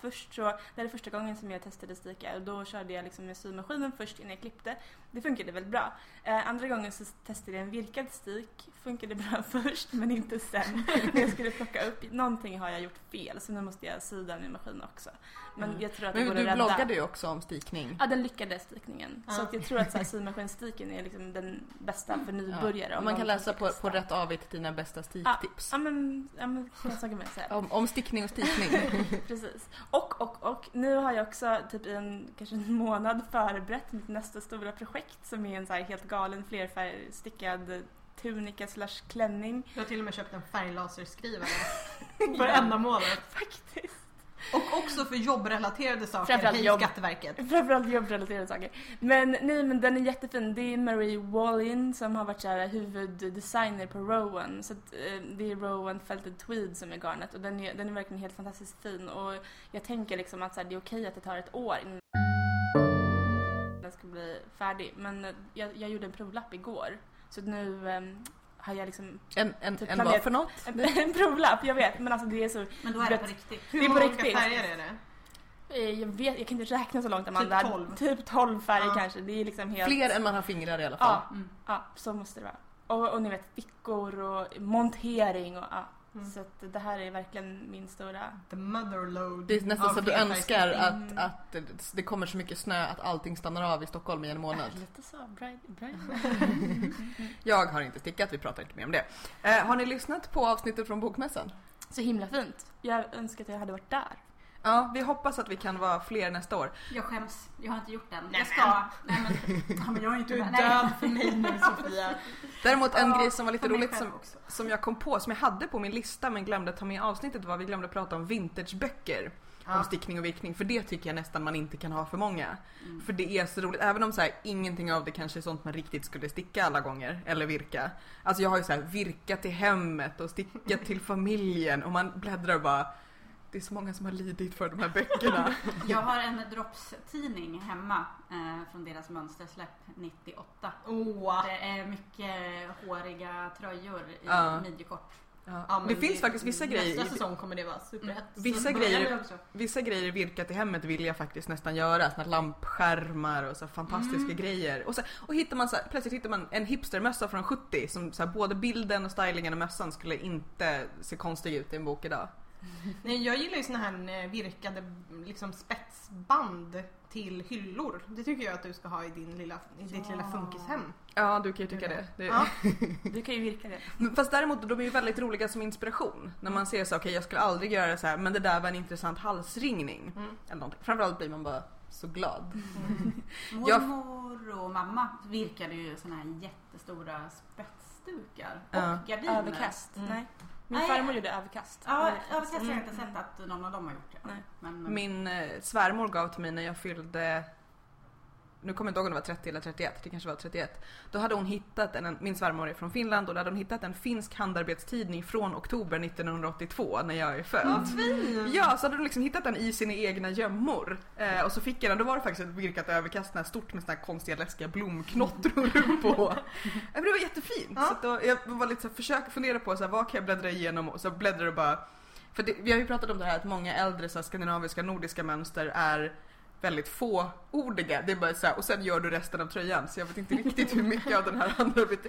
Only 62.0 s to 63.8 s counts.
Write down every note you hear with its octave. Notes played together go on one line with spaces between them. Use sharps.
G2 G#3 F#5
F#1 D3 A#3 C#5 D5 E5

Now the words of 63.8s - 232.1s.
den ska bli färdig. Men eh, jag, jag gjorde en provlapp igår. Så nu eh, har jag liksom En, en, Typ en vad för något? en, en provlapp, jag vet. Men alltså det är så... Men då är det på riktigt. Hur Det är på många riktigt. färger är det? Eh, Jag vet, jag kan inte räkna så långt Amanda. 12. Typ 12 färger Ja. kanske. Det är liksom helt... Fler än man har fingrar i alla fall. Ja, Mm. ja, så måste det vara. Och, och ni vet fickor och montering och ja. Mm. Så att det här är verkligen min stora... The motherload. Det är nästan så att du önskar Mm. att, att det- kommer så mycket snö att allting stannar av i Stockholm i en månad. Lite så, bright, bright. Jag har inte stickat, vi pratar inte mer om det. Eh, har ni lyssnat på avsnittet från Bokmässan? Så himla fint. Jag önskar att jag hade varit där. Ja, vi hoppas att vi kan vara fler nästa år. Jag skäms. Jag har inte gjort den. Nej, jag ska. Nej men, ja, men jag är inte Du är Nej. död för mig nu Sofia. Däremot en Ja, grej som var lite roligt som, också. som jag kom på, som jag hade på min lista men glömde ta med i avsnittet var vi glömde prata om vintageböcker. Om Ja. stickning och virkning, för det tycker jag nästan man inte kan ha för många. Mm. För det är så roligt, även om så här, ingenting av det kanske är sånt man riktigt skulle sticka alla gånger, eller virka. Alltså jag har ju så här virkat till hemmet och stickat till familjen och man bläddrar och bara det är så många som har lidit för de här böckerna. Jag har en Drops-tidning hemma eh, från deras mönstersläpp 98. Åh. Det är mycket håriga tröjor i Ja. midjekort. Ja. Ja, det finns faktiskt vissa grejer Nästa säsong kommer det vara superhett. Vissa Så börjar grejer- det. Vissa grejer virkat i hemmet vill jag faktiskt nästan göra, såna lampskärmar och så fantastiska Mm. grejer. Och, så, och hittar man så här, plötsligt hittar man en hipstermössa från 70 som så här, både bilden och stylingen och mössan skulle inte se konstig ut i en bok idag. Nej, jag gillar ju såna här eh, virkade liksom spetsband till hyllor. Det tycker jag att du ska ha i, din lilla, i ditt Ja. lilla funkishem. Ja, du kan ju tycka det. det. Ja. Du kan ju virka det. Fast däremot, de är ju väldigt roliga som inspiration. När man ser så, okej jag skulle aldrig göra så här, men det där var en intressant halsringning. Mm. Eller någonting. Framförallt blir man bara så glad. Jag- Mormor och mamma virkade ju såna här jättestora spetsdukar och Ja. gardiner. Överkast. Mm. Nej. Min Nej. farmor gjorde överkast. Ja, Överkast. överkast har jag inte Mm. sett att någon av dem har gjort det. Nej. Men, men, Min eh, svärmor gav till mig när jag fyllde nu kommer jag inte ihåg om det var 30 eller 31, det kanske var 31. Då hade hon hittat, en, min svärmor är från Finland och då hade hon hittat en finsk handarbetstidning från oktober 1982 när jag är född. Vad fint! Ja, så hade hon liksom hittat den i sina egna gömmor. Eh, och så fick jag den, då var det faktiskt ett virkat överkast, här stort med såna här konstiga läskiga blomknottror på. Men det var jättefint. Ja. Så då, jag var lite så här, försöka fundera på så här, vad kan jag bläddra igenom och så bläddrar och bara för det, vi har ju pratat om det här att många äldre så här, skandinaviska nordiska mönster är väldigt fåordiga. Det är bara så här, och sen gör du resten av tröjan. Så jag vet inte riktigt hur mycket av den här handlar om.